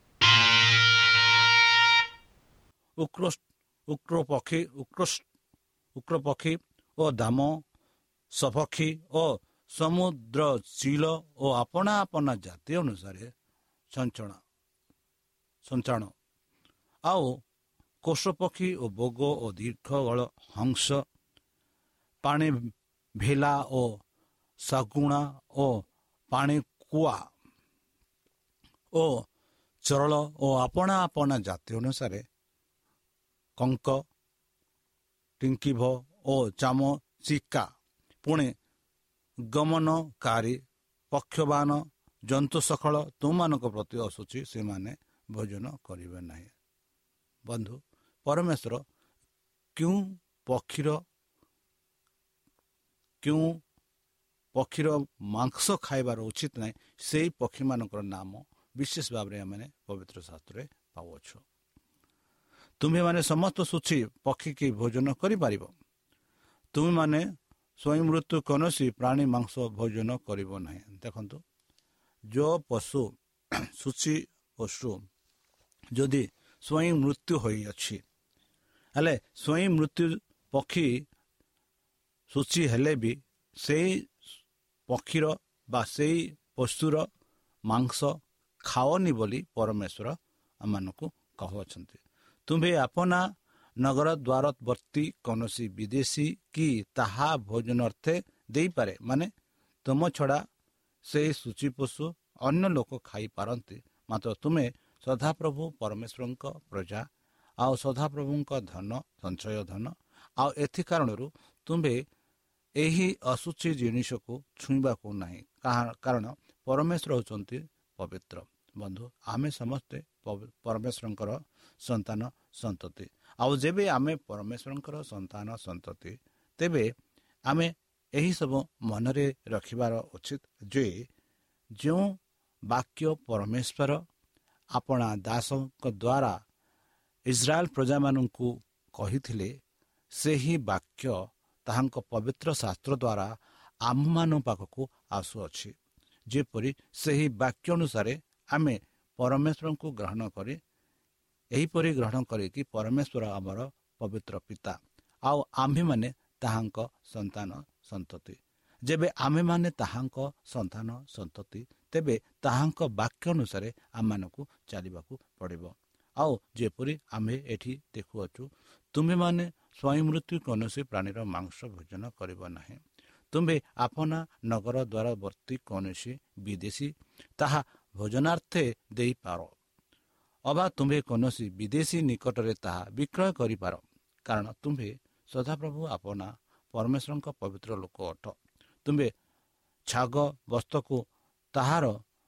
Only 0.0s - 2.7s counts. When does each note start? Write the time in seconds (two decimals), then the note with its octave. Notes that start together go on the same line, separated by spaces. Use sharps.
0.22 A#4 C6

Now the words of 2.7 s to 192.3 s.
ଉକ୍ର ଉକ୍ର ପକ୍ଷୀ ଉକ୍ର ପକ୍ଷୀ ଓ ଦାମ ସପକ୍ଷୀ ଓ ସମୁଦ୍ର ଚିଲ ଓ ଆପଣା ଆପଣା ଜାତି ଅନୁସାରେ ସଞ୍ଚଣ ସଞ୍ଚାଣ। ଆଉ କୋଷ ପକ୍ଷୀ ଓ ବୋଗ ଓ ଦୀର୍ଘଗଳ ହଂସ ପାଣି ଭେଲା ଓ ଶାଗୁଣା ଓ ପାଣି କୁଆ ଓ ଚରଳ ଓ ଆପଣା ଆପଣା ଜାତି ଅନୁସାରେ କଙ୍କ ଟିଙ୍କିଭ ଓ ଚାମ ଚିକା ପୁଣି ଗମନକାରୀ ପକ୍ଷବାନ ଜନ୍ତୁ ସକଳ ତୁମମାନଙ୍କ ପ୍ରତି ଆସୁଛି ସେମାନେ ଭୋଜନ କରିବେ ନାହିଁ। ବନ୍ଧୁ ପରମେଶ୍ୱର କେଉଁ ପକ୍ଷୀର କେଉଁ ପକ୍ଷୀର ମାଂସ ଖାଇବାର ଉଚିତ ନାହିଁ ସେହି ପକ୍ଷୀମାନଙ୍କର ନାମ ବିଶେଷ ଭାବରେ ଆମେ ପବିତ୍ର ଶାସ୍ତ୍ରରେ ପାଉଅଛୁ। ତୁମେମାନେ ସମସ୍ତ ସୂଚୀ ପକ୍ଷୀ କି ଭୋଜନ କରିପାରିବ। ତୁମେମାନେ ସ୍ୱୟଂ ମୃତ୍ୟୁ କୌଣସି ପ୍ରାଣୀ ମାଂସ ଭୋଜନ କରିବ ନାହିଁ। ଦେଖନ୍ତୁ ଯେଉଁ ପଶୁ ସୂଚୀ ପଶୁ ଯଦି ସ୍ୱୟଂ ମୃତ୍ୟୁ ହୋଇଅଛି ହେଲେ ସ୍ୱୟଂ ମୃତ୍ୟୁ ପକ୍ଷୀ ସୂଚୀ ହେଲେ ବି ସେଇ ପକ୍ଷୀର ବା ସେଇ ପଶୁର ମାଂସ ଖାଅନି ବୋଲି ପରମେଶ୍ୱର ଆମମାନଙ୍କୁ କହୁଅଛନ୍ତି। ତୁମ୍ଭେ ଆପନା ନଗର ଦ୍ୱାରବର୍ତ୍ତୀ କୌଣସି ବିଦେଶୀ କି ତାହା ଭୋଜନ ଅର୍ଥେ ଦେଇପାରେ। ମାନେ ତୁମ ଛଡ଼ା ସେହି ସୂଚୀ ପଶୁ ଅନ୍ୟ ଲୋକ ଖାଇପାରନ୍ତି। ମାତ୍ର ତୁମେ ସଦାପ୍ରଭୁ ପରମେଶ୍ୱରଙ୍କ ପ୍ରଜା ଆଉ ସଦାପ୍ରଭୁଙ୍କ ଧନ ସଞ୍ଚୟ ଧନ ଆଉ ଏଥି କାରଣରୁ ତୁମ୍ଭେ ଏହି ଅସୁଚି ଜିନିଷକୁ ଛୁଇଁବାକୁ ନାହିଁ। କାରଣ ପରମେଶ୍ୱର ହେଉଛନ୍ତି ପବିତ୍ର। ବନ୍ଧୁ ଆମେ ସମସ୍ତେ ପରମେଶ୍ୱରଙ୍କର ସନ୍ତାନ ସନ୍ତତି। ଆଉ ଯେବେ ଆମେ ପରମେଶ୍ୱରଙ୍କର ସନ୍ତାନ ସନ୍ତତି ତେବେ ଆମେ ଏହିସବୁ ମନରେ ରଖିବାର ଉଚିତ ଯେ ଯେଉଁ ବାକ୍ୟ ପରମେଶ୍ୱର ଆପଣା ଦାସଙ୍କ ଦ୍ୱାରା ଇସ୍ରାଏଲ ପ୍ରଜାମାନଙ୍କୁ କହିଥିଲେ ସେହି ବାକ୍ୟ ତାହାଙ୍କ ପବିତ୍ର ଶାସ୍ତ୍ର ଦ୍ୱାରା ଆମମାନଙ୍କ ପାଖକୁ ଆସୁଅଛି। ଯେପରି ସେହି ବାକ୍ୟ ଅନୁସାରେ ଆମେ ପରମେଶ୍ୱରଙ୍କୁ ଗ୍ରହଣ କରି ଏହିପରି ଗ୍ରହଣ କରିକି ପରମେଶ୍ୱର ଆମର ପବିତ୍ର ପିତା। ଆଉ ଆମ୍ଭେମାନେ ତାହାଙ୍କ ସନ୍ତାନ ସନ୍ତତି। ଯେବେ ଆମେମାନେ ତାହାଙ୍କ ସନ୍ତାନ ସନ୍ତତି ତେବେ ତାହାଙ୍କ ବାକ୍ୟ ଅନୁସାରେ ଆମମାନଙ୍କୁ ଚାଲିବାକୁ ପଡ଼ିବ। ଆଉ ଯେପରି ଆମ୍ଭେ ଏଠି ଦେଖୁଅଛୁ ତୁମେମାନେ ସ୍ୱୟଂ ମୃତ୍ୟୁ କୌଣସି ପ୍ରାଣୀର ମାଂସ ଭୋଜନ କରିବ ନାହିଁ। ତୁମ୍ଭେ ଆପନା ନଗର ଦ୍ୱାରବର୍ତ୍ତୀ କୌଣସି ବିଦେଶୀ ତାହା ଭୋଜନାର୍ଥେ ଦେଇପାର। ଅବା ତୁମ୍ଭେ କୌଣସି ବିଦେଶୀ ନିକଟରେ ତାହା ବିକ୍ରୟ କରିପାର। କାରଣ ତୁମ୍ଭେ ସଦାପ୍ରଭୁ ଆପନା ପରମେଶ୍ୱରଙ୍କ ପବିତ୍ର ଲୋକ ଅଟ। ତୁମ୍ଭେ ଛାଗ ବସ୍ତକୁ ତାହାର